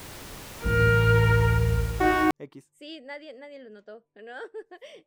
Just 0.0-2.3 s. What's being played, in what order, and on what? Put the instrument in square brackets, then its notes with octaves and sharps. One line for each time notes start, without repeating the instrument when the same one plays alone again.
[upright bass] A1 D2 [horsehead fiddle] A#4
[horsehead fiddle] D#4 [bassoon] F#4